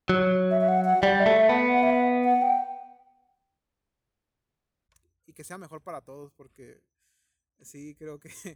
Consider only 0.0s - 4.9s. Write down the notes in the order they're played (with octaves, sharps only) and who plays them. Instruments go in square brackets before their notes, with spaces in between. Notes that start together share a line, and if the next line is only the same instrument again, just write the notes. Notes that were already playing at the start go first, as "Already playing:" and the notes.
[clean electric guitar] F#3
[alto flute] E5
E5
F#5
F#5
[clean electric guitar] G3 [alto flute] D5
[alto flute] E5
[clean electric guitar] A3
[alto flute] E5
[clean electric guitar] B3
[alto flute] F#5
F#5
E5
F#5
F#5
G5